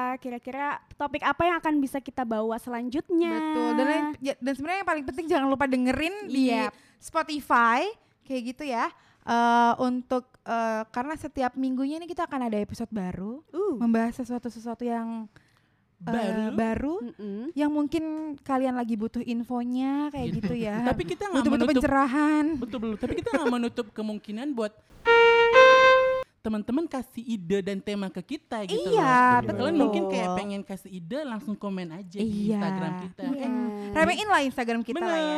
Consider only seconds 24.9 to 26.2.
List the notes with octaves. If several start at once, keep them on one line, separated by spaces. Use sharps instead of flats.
A#4
C5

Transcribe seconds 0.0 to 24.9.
Kira-kira topik apa yang akan bisa kita bawa selanjutnya? Betul. Dan ya- dan sebenarnya yang paling penting jangan lupa dengerin di Yep. Spotify kayak gitu ya. Eh, untuk eh, karena setiap minggunya ini kita akan ada episode baru Uh. membahas sesuatu sesuatu yang eh, Baru. baru Mm-mm. yang mungkin kalian lagi butuh infonya kayak gitu ya. Tapi kita nggak menutup- pencerahan. Betul betul. Tapi kita nggak menutup kemungkinan buat